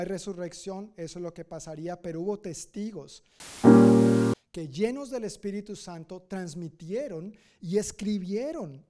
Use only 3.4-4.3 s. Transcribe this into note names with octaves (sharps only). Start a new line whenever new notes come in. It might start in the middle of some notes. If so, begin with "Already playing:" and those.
A#2 G3 A#3 C#4